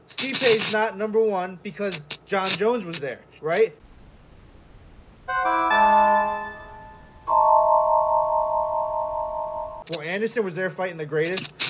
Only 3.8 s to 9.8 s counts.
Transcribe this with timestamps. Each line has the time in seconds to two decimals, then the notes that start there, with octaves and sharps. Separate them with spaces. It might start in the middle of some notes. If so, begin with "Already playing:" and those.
5.28 C5 F#5
5.45 E4 D6
5.71 G#3 A5
7.27 D#5 E5 A5 A#5 C6 C#6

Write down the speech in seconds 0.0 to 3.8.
Stipe's not number one because Jon Jones was there, right?